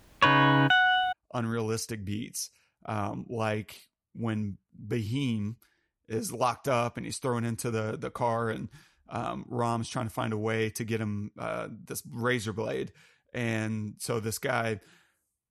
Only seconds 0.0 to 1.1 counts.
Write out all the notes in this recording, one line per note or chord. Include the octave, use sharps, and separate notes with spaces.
C#3 D#4 B4 C#5
F#5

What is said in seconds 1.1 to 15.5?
unrealistic beats. Um, like when Bahim is locked up and he's thrown into the the car and um, Rom's trying to find a way to get him uh, this razor blade, and so this guy